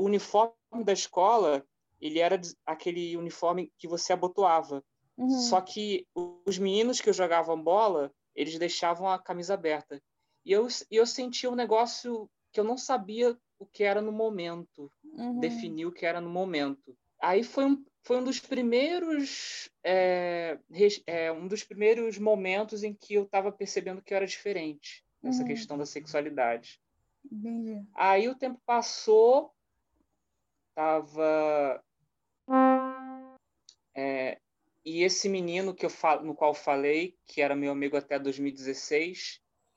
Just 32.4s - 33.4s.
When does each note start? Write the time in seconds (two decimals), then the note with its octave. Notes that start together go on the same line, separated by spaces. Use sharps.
32.51 C4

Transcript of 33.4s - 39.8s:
é, e esse menino que eu falo, no qual falei, que era meu amigo até 2016,